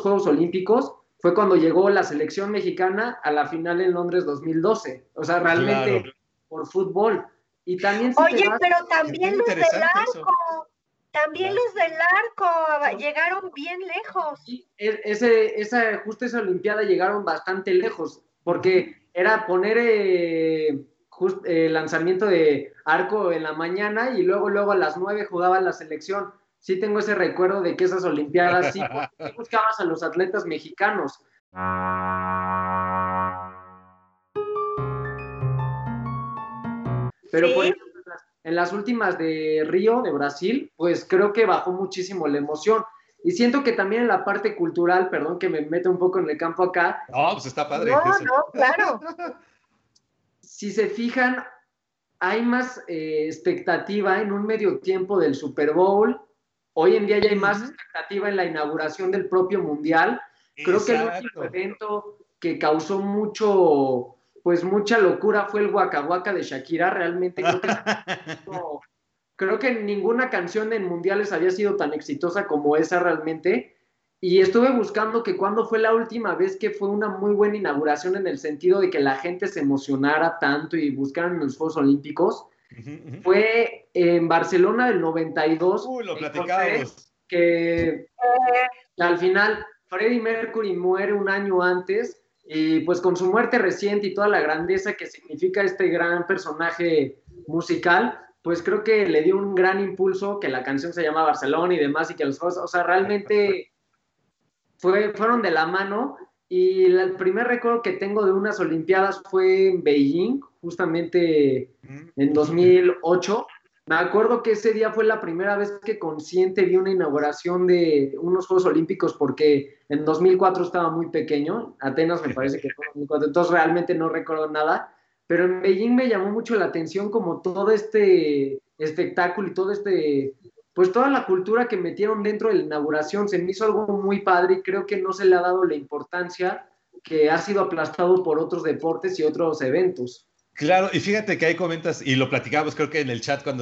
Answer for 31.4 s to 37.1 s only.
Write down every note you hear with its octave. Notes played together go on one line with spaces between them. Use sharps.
F#2 F#3
G#4
D6
C2
A6
D#7
C3
A5
A#3
C#6
A5
A#3
B1